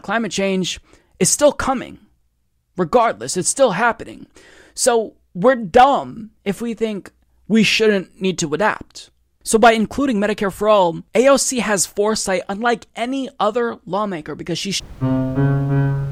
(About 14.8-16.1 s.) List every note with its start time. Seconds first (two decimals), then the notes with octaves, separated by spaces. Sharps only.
15.01 C3
15.35 C#3
15.69 C#3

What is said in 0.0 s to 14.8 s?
climate change is still coming. Regardless, it's still happening. So we're dumb if we think we shouldn't need to adapt. So by including Medicare for all, AOC has foresight unlike any other lawmaker because she's